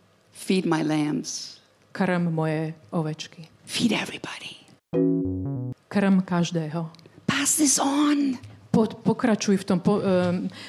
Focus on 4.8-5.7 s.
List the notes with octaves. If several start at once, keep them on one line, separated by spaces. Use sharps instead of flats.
E3 C#4 F#4 B4
F#2
C#3
B2